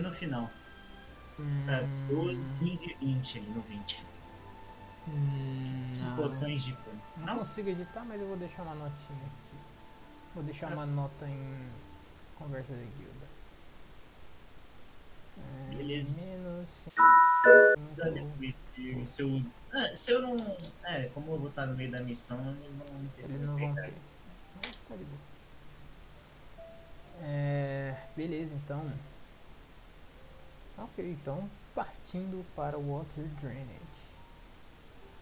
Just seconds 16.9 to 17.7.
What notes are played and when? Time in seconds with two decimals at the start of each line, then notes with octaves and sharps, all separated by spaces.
16.97 B5 E6 F#6 A#6
17.44 G#4 B4 D#5 F#6 A6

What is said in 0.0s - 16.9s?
no final. Hum, Tá, 12, 15 e 20 ali no 20. hum, não, Poções de cor. não Não? consigo editar, mas eu vou deixar uma notinha aqui. Vou deixar Tá. uma nota em conversa de guilda. É, Beleza. Menos